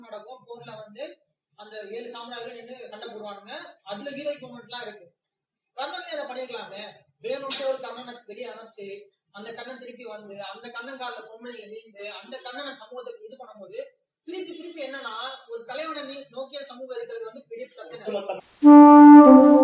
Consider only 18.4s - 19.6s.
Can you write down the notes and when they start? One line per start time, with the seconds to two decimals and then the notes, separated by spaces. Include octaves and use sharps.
18.63 D4
19.25 C4
19.41 D4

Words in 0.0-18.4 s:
நடக்கும். போர்ல வந்து அந்த ஏழு சாமுராய்கள் நின்று சண்டை போடுவானுங்க. அதுல ஹீரோய்க் மூமெண்ட்லாம் இருக்கு. கண்ணன்ல அதை பண்ணிருக்கலாமே. வேணும்ட்டு ஒரு கண்ணனை வெளியே அனுப்பிச்சு அந்த கண்ணன் திருப்பி வந்து அந்த கண்ணன் கால பொம்பளை நீந்து அந்த கண்ணனை சமூகத்துக்கு இது பண்ணும்போது திருப்பி திருப்பி என்னன்னா ஒரு தலைவனை நீ நோக்கிய சமூகம் இருக்கிறது வந்து பெரிய பிரச்சனை.